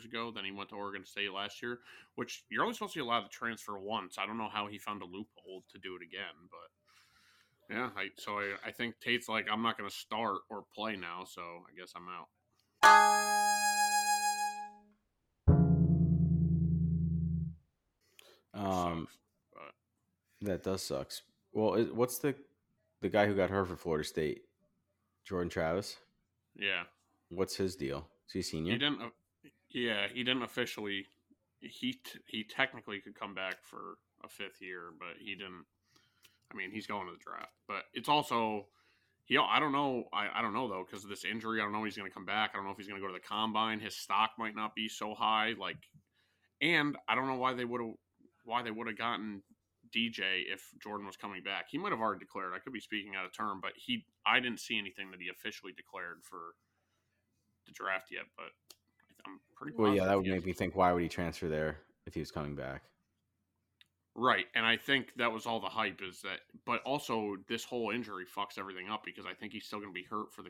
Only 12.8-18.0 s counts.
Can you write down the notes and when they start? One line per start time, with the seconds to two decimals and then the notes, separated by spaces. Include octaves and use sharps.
12.83 G#3 G#4 G#5 A5 D6 F#6
15.48 E2 C#3 E3 F3